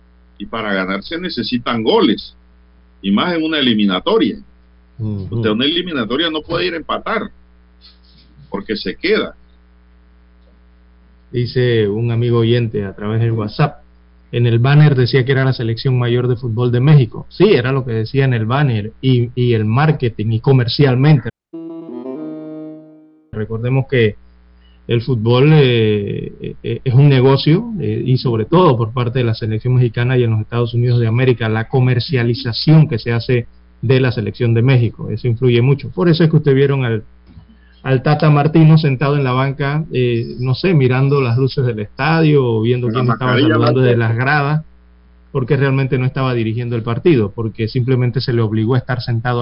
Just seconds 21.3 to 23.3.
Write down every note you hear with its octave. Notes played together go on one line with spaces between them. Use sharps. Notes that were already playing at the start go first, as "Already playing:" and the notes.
E3
E3
E3
A#2
B2
C3
D#3